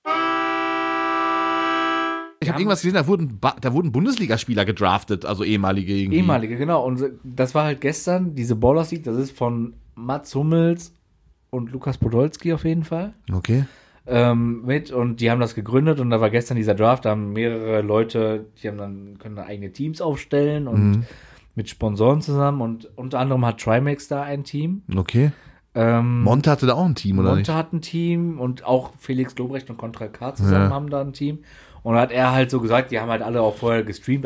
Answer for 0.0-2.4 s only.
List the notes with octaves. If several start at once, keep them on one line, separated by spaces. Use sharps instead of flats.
E4 G4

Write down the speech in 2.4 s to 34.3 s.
Ich habe irgendwas gesehen, da wurden, Ba- da wurden Bundesligaspieler gedraftet, also ehemalige irgendwie. Ehemalige, genau. Und das war halt gestern, diese Ballers League, das ist von Mats Hummels und Lukas Podolski auf jeden Fall Okay. Ähm, mit. Und die haben das gegründet und da war gestern dieser Draft, da haben mehrere Leute, die haben dann, können dann eigene Teams aufstellen und Mhm. mit Sponsoren zusammen. Und unter anderem hat Trimax da ein Team. Okay. Ähm, Monte hatte da auch ein Team, oder Monte nicht? hat ein Team und auch Felix Lobrecht und Contra K zusammen Ja. haben da ein Team. Und da hat er halt so gesagt, die haben halt alle auch vorher gestreamt.